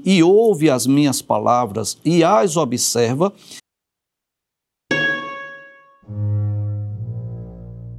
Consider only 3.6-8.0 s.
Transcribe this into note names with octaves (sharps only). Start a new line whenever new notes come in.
C#5
G#2
A#1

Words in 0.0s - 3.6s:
e ouve as minhas palavras e as observa,